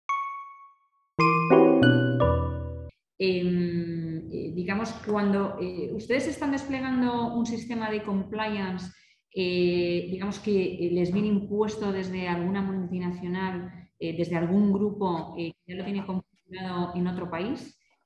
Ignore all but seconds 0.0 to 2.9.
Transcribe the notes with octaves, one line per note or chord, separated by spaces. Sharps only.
C#6
E3 A#4 C6 D6 D#7
C4 E4 F#4 G4 B4 C#5
B2 D4 F#6
E2 B4 D5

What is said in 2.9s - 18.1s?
Em, digamos, cuando ustedes están desplegando un sistema de compliance, digamos que les viene impuesto desde alguna multinacional, desde algún grupo que ya lo tiene configurado en otro país,